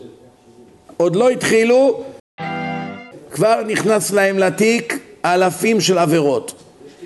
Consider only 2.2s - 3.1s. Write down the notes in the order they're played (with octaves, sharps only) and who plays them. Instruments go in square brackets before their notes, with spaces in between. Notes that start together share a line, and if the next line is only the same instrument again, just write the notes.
[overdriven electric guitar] G2 [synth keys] E3 [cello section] B3 F5 [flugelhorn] G5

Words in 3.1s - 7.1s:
כבר נכנס להם לתיק אלפים של עבירות